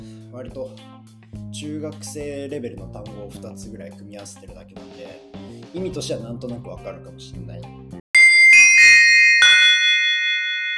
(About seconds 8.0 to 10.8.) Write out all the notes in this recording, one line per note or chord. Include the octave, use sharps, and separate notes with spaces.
C7
D#7
A#6
F#6